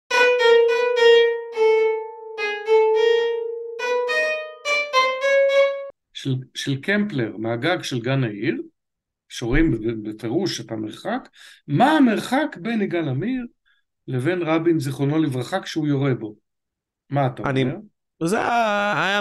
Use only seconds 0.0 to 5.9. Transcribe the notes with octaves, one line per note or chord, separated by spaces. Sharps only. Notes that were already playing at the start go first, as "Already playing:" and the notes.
B4
A#4
B4
A#4
A4
G#4
A4
A#4
B4
D#5
D5
C5
C#5
C#5